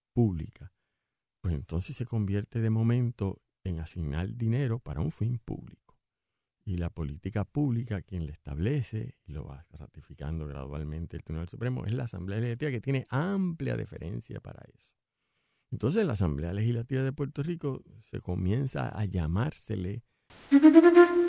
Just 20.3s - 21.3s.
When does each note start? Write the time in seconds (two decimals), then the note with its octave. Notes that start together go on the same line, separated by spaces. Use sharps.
20.52 C#4
20.62 D#4
20.74 E4
20.83 F4
20.95 F4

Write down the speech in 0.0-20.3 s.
pública, pues entonces se convierte de momento en asignar dinero para un fin público. Y la política pública, quien le establece, y lo va ratificando gradualmente el Tribunal Supremo, es la Asamblea Legislativa que tiene amplia deferencia para eso. Entonces la Asamblea Legislativa de Puerto Rico se comienza a llamársele